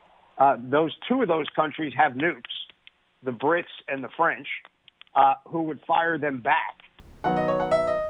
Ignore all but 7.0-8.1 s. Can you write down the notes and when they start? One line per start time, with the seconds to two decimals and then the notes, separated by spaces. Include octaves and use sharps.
7.24 D#3 F#3 B3 F#5
7.36 D#5
7.48 C#5
7.60 F#5
7.71 E5
7.87 D#5